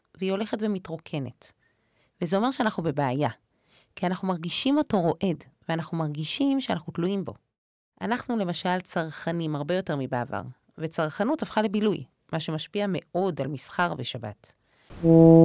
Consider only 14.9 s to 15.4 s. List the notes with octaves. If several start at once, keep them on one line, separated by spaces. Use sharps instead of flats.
E3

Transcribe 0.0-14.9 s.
והיא הולכת ומתרוקנת. וזה אומר שאנחנו בבעיה, כי אנחנו מרגישים אותו רועד, ואנחנו מרגישים שאנחנו תלויים בו. אנחנו למשל צרכנים הרבה יותר מבעבר, וצרכנות הפכה לבילוי, מה שמשפיע מאוד על מסחר ושבת.